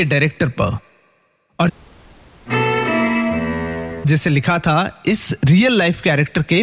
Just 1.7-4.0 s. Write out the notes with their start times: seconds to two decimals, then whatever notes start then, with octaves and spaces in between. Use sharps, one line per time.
2.48 B2 A4
2.85 A#3 E4
3.29 E2